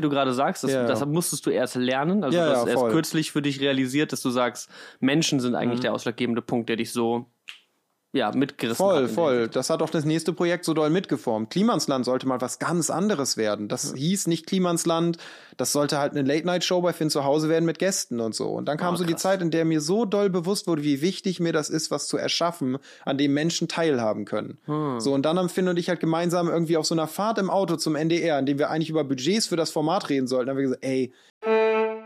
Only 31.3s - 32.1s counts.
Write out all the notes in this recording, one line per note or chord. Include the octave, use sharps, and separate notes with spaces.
A3